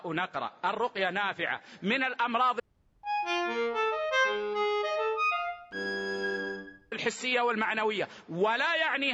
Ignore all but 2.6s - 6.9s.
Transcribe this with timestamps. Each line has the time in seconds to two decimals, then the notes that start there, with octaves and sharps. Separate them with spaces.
3.06 G#5
3.26 F4
3.48 A#3
3.74 A4
3.92 D#5
4.11 C5
4.25 G#3
4.54 G#4
4.83 D#5
4.98 A4
5.17 D#6
5.32 F5
5.74 G2 G#6